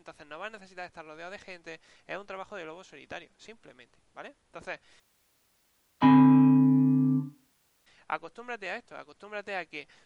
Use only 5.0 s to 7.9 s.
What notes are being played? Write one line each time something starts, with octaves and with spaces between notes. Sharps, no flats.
D3 C4 G#5 B5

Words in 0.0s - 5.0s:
Entonces no vas a necesitar estar rodeado de gente, es un trabajo de lobo solitario, simplemente, ¿vale? Entonces,